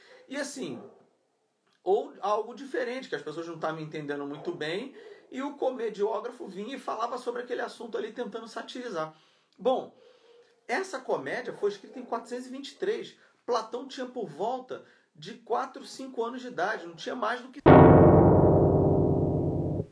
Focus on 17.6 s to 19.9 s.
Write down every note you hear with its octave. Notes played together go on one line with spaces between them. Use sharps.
G1 C2 F2 D#3 F#4